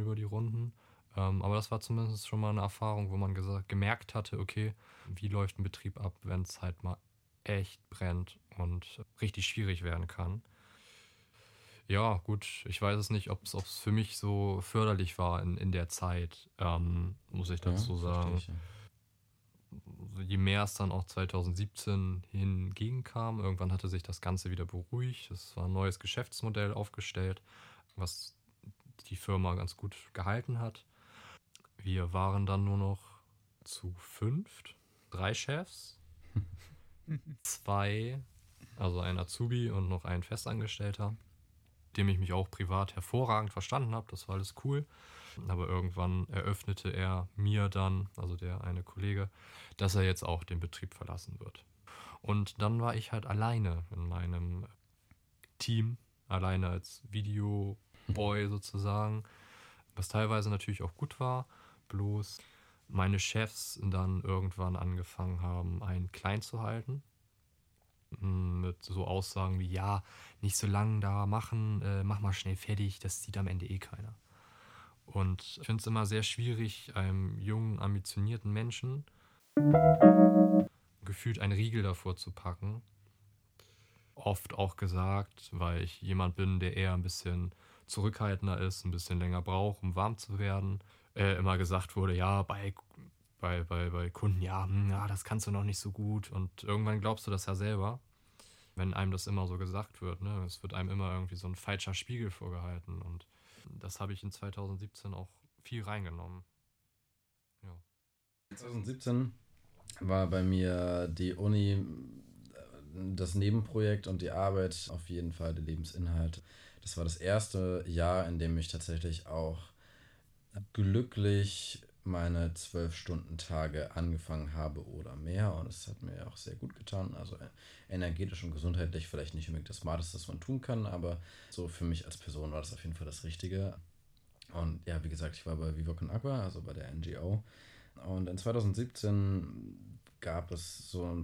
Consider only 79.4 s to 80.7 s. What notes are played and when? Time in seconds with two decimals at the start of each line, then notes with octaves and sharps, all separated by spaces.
79.57 D3 D4
79.73 D2 D#3 B4 E5 F5
80.01 F#3 G#3 D#4 C#5 D#5 F5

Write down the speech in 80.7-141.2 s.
gefühlt einen Riegel davor zu packen. Oft auch gesagt, weil ich jemand bin, der eher ein bisschen zurückhaltender ist, ein bisschen länger braucht, um warm zu werden. Äh, immer gesagt wurde, ja, bei, bei, bei, bei Kunden, ja, hm, ja, das kannst du noch nicht so gut. Und irgendwann glaubst du das ja selber wenn einem das immer so gesagt wird. Ne? Es wird einem immer irgendwie so ein falscher Spiegel vorgehalten. Und das habe ich in 2017 auch viel reingenommen. Ja. 2017 war bei mir die Uni äh, das Nebenprojekt und die Arbeit auf jeden Fall der Lebensinhalt. Das war das erste Jahr, in dem ich tatsächlich auch glücklich meine zwölf Stunden Tage angefangen habe oder mehr und es hat mir auch sehr gut getan. Also energetisch und gesundheitlich vielleicht nicht unbedingt das Smarteste, was man tun kann, aber so für mich als Person war das auf jeden Fall das Richtige. Und ja, wie gesagt, ich war bei Viva Con Aqua, also bei der NGO. Und in 2017 gab es so ein